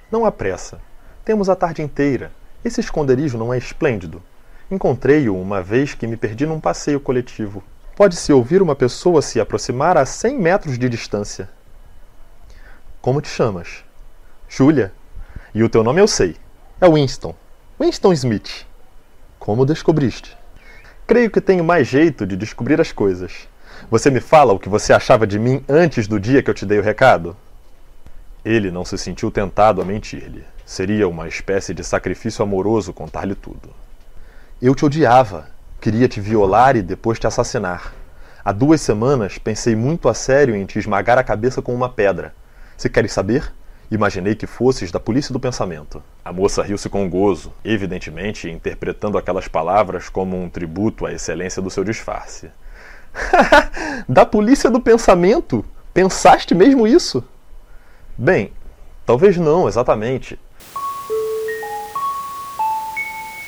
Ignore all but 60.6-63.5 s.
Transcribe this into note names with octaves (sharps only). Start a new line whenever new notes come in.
C#6
A4
A#6
G#5
C#6
A5
C#7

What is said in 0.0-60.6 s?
Não há pressa. Temos a tarde inteira. Esse esconderijo não é esplêndido. Encontrei-o uma vez que me perdi num passeio coletivo. Pode-se ouvir uma pessoa se aproximar a cem metros de distância. Como te chamas? Julia. E o teu nome eu sei. É Winston. Winston Smith. Como descobriste? Creio que tenho mais jeito de descobrir as coisas. Você me fala o que você achava de mim antes do dia que eu te dei o recado? Ele não se sentiu tentado a mentir-lhe. Seria uma espécie de sacrifício amoroso contar-lhe tudo. Eu te odiava. Queria te violar e depois te assassinar. Há duas semanas pensei muito a sério em te esmagar a cabeça com uma pedra. Se queres saber? Imaginei que fosses da polícia do pensamento. A moça riu-se com gozo, evidentemente interpretando aquelas palavras como um tributo à excelência do seu disfarce. da polícia do pensamento? Pensaste mesmo isso? Bem, talvez não exatamente,